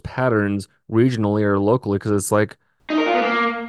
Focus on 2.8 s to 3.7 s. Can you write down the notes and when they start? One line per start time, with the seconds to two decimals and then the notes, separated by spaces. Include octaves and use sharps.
2.90 D#4
2.98 A#4
3.06 F4
3.14 B3
3.22 A#3